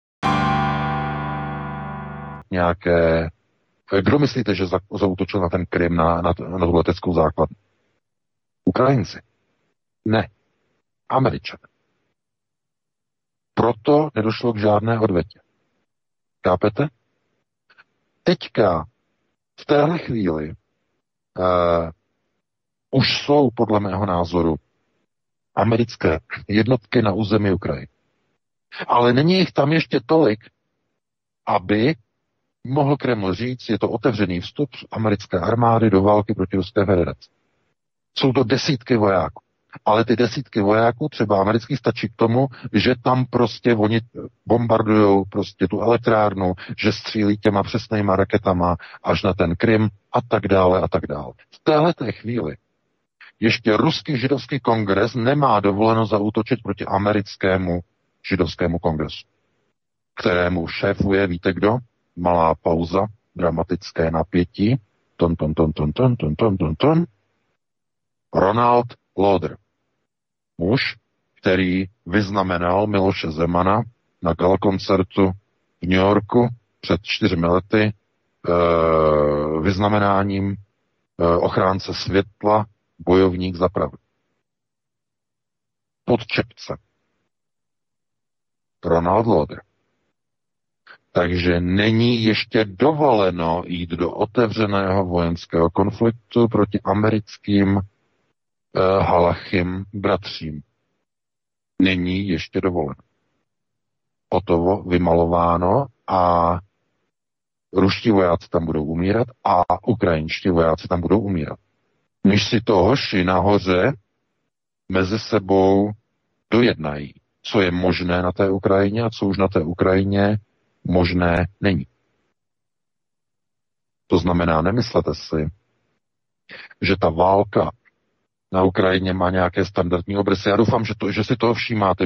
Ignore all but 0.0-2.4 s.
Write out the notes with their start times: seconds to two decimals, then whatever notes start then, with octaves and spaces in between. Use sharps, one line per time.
0.23 D2 G2 G5 C6 D6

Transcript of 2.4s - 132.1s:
k nějaké... Kdo myslíte, že zautočil na ten Krym, na, na, na tu leteckou základnu? Ukrajinci. Ne. Američané. Proto nedošlo k žádné odvetě. Kápete? Teďka, v téhle chvíli, uh, už jsou podle mého názoru americké jednotky na území Ukrajiny. Ale není jich tam ještě tolik, aby mohl Kreml říct, je to otevřený vstup americké armády do války proti Ruské federaci. Jsou to desítky vojáků ale ty desítky vojáků, třeba amerických, stačí k tomu, že tam prostě oni bombardují prostě tu elektrárnu, že střílí těma přesnýma raketama až na ten Krym a tak dále a tak dále. V téhle té chvíli ještě ruský židovský kongres nemá dovoleno zaútočit proti americkému židovskému kongresu, kterému šéfuje, víte kdo? Malá pauza, dramatické napětí, ton, ton, ton, ton, ton, ton, ton, ton, ton, Ronald Loder. Muž, který vyznamenal Miloše Zemana na koncertu v New Yorku před čtyřmi lety e, vyznamenáním e, ochránce světla, bojovník za pravdu. Podčepce. Ronald Loder. Takže není ještě dovoleno jít do otevřeného vojenského konfliktu proti americkým Halachim bratřím. Není ještě dovoleno. Otovo vymalováno a ruští vojáci tam budou umírat a ukrajinští vojáci tam budou umírat. Když si to hoši nahoře mezi sebou dojednají, co je možné na té Ukrajině a co už na té Ukrajině možné není. To znamená, nemyslete si, že ta válka na Ukrajině má nějaké standardní obrysy. Já doufám, že, to, že si toho všímáte,